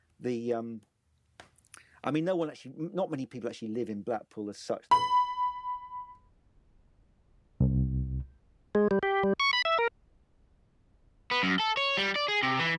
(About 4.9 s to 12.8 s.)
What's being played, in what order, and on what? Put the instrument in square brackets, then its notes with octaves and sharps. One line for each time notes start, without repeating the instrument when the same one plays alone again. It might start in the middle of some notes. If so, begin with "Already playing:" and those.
[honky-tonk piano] B5
[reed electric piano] C2
[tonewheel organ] G#3
G3
G4
G3
C#6
B5
E5
A#4
[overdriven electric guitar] B3
F#2
A4
C#5
G3
D5
G#4
C3
E3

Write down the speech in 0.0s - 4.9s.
the um, I mean, no one actually, not many people actually live in Blackpool as such.